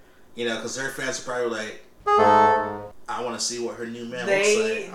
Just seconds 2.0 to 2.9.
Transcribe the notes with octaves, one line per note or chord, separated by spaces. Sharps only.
G#4
G#2 A3 A4
G#2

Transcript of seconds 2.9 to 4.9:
I want to see what her new man they looks like.